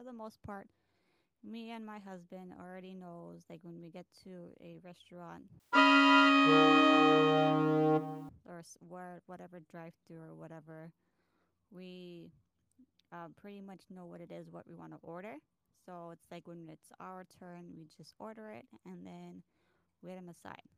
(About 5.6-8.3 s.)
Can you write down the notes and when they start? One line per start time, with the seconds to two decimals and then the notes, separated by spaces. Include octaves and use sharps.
5.73 C#4 D#5 B5 F6
6.46 D#3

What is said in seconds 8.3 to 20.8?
or whatever drive-through or whatever, we uh, pretty much know what it is what we want to order. So it's like when it's our turn, we just order it and then wait them aside.